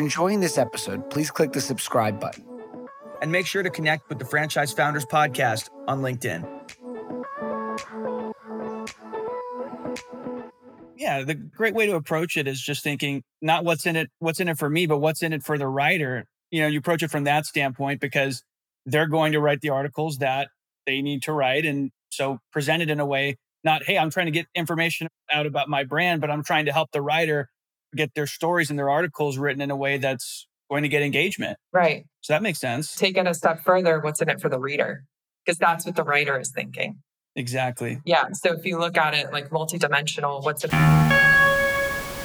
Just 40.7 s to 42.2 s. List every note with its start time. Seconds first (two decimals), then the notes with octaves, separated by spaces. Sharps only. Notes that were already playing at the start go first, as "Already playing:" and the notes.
40.73 D#2
41.11 C#5